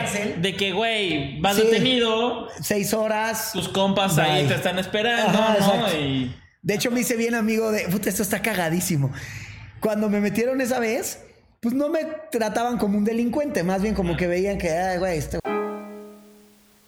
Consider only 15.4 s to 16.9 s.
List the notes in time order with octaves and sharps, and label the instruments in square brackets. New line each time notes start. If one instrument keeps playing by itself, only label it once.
[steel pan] G#3 D4 E4 G#4 E5 G5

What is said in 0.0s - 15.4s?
cárcel, De que, güey, vas Sí. detenido, Seis horas. tus compas ahí te están esperando, Ajá, ¿no? Y... De hecho, me hice bien amigo de. Puta, esto está cagadísimo. Cuando me metieron esa vez, pues no me trataban como un delincuente, más bien como que veían que, güey, esto